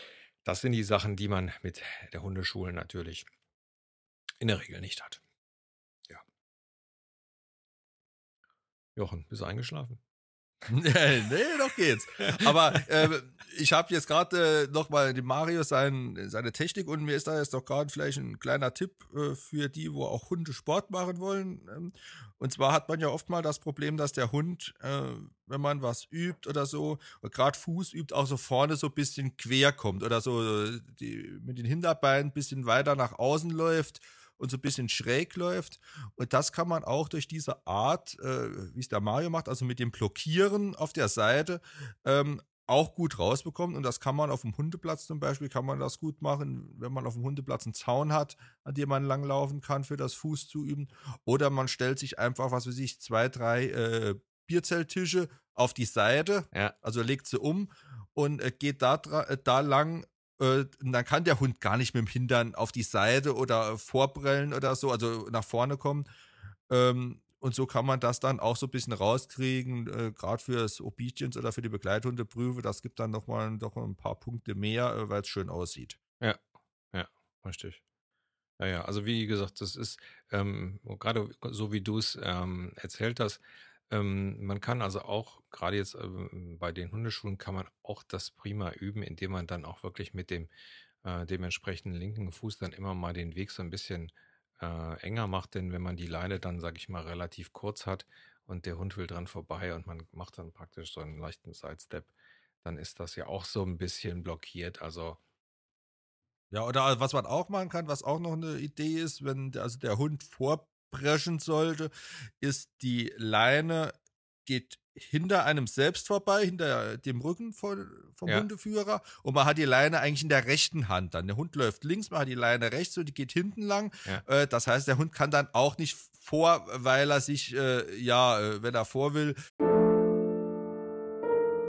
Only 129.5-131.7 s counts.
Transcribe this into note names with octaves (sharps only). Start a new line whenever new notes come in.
F3 A3 D4 A4
A#4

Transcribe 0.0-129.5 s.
Das sind die Sachen, die man mit der Hundeschule natürlich in der Regel nicht hat. Jochen, bist du eingeschlafen? nee, doch geht's. Aber äh, ich habe jetzt gerade äh, nochmal den Mario sein, seine Technik und mir ist da jetzt doch gerade vielleicht ein kleiner Tipp äh, für die, wo auch Hunde Sport machen wollen. Ähm, und zwar hat man ja oft mal das Problem, dass der Hund, äh, wenn man was übt oder so, gerade Fuß übt, auch so vorne so ein bisschen quer kommt oder so die, mit den Hinterbeinen ein bisschen weiter nach außen läuft und so ein bisschen schräg läuft. Und das kann man auch durch diese Art, äh, wie es der Mario macht, also mit dem Blockieren auf der Seite, ähm, auch gut rausbekommen. Und das kann man auf dem Hundeplatz zum Beispiel, kann man das gut machen, wenn man auf dem Hundeplatz einen Zaun hat, an dem man langlaufen kann für das Fuß zu üben. Oder man stellt sich einfach, was weiß ich, zwei, drei äh, Bierzelttische auf die Seite, ja. also legt sie um und äh, geht da, äh, da lang äh, dann kann der Hund gar nicht mit dem Hintern auf die Seite oder vorbrellen oder so, also nach vorne kommen. Ähm, und so kann man das dann auch so ein bisschen rauskriegen, äh, gerade für das Obedience oder für die Begleithundeprüfe. Das gibt dann nochmal doch ein paar Punkte mehr, äh, weil es schön aussieht. Ja, ja, richtig. Ja, ja, also wie gesagt, das ist ähm, gerade so wie du es ähm, erzählt hast, ähm, man kann also auch, gerade jetzt ähm, bei den Hundeschulen, kann man auch das prima üben, indem man dann auch wirklich mit dem äh, dementsprechenden linken Fuß dann immer mal den Weg so ein bisschen äh, enger macht. Denn wenn man die Leine dann, sag ich mal, relativ kurz hat und der Hund will dran vorbei und man macht dann praktisch so einen leichten Sidestep, dann ist das ja auch so ein bisschen blockiert. Also ja, oder was man auch machen kann, was auch noch eine Idee ist, wenn also der Hund vor brechen sollte, ist die Leine geht hinter einem selbst vorbei, hinter dem Rücken von, vom ja. Hundeführer und man hat die Leine eigentlich in der rechten Hand dann. Der Hund läuft links, man hat die Leine rechts und die geht hinten lang. Ja. Äh, das heißt, der Hund kann dann auch nicht vor, weil er sich, äh, ja, äh, wenn er vor will,